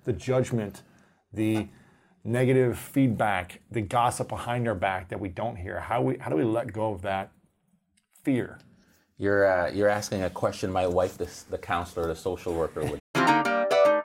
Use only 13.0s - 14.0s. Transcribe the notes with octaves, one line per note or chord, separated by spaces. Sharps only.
E3 F3 C4 F4 G4
D3 A#3 D#4 A#5
G3 A#3
B4 D5 E5 F#5
A3 D#4